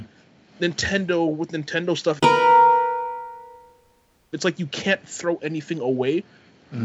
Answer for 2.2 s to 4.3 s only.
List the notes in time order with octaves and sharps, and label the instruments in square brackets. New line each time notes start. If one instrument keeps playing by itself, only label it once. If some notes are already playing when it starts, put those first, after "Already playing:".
[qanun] A#4 B4